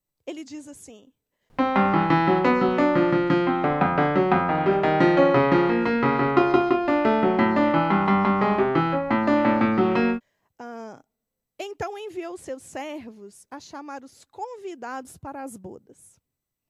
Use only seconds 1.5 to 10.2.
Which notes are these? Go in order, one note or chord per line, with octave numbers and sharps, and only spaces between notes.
C4
G2
E3
E3
F#3
B3
F#3
D4
F3
F3
F3
C4
D3
F2
D3
F#3
F2
D#3
G3
D#3
F3
C#4
C#3
F3
A#3
A#3
C#3
C#3
F4
F4
F4
D4
A3
F#3
A2
D4
E3
G2
G2
G2
G#3
C3
E3
C#4
A2
D4
A2
A2
F#3
A#3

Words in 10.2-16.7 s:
ah, Então enviou seus servos a chamar os convidados para as bodas.